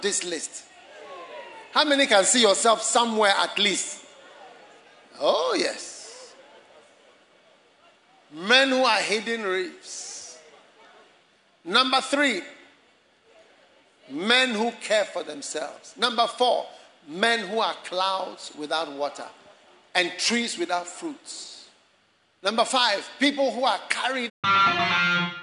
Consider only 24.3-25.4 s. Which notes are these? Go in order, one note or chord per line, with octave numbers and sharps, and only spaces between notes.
G3
G3
F4
F#3
F3